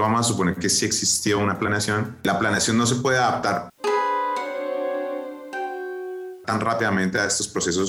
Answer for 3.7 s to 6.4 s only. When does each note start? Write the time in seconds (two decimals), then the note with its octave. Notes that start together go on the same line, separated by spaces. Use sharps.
3.84 D4 G#4 B4 C5
4.36 C4 F#4 C#5 F#5
5.53 F#4 G5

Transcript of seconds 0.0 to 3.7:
vamos a suponer que sí existió una planeación, la planeación no se puede adaptar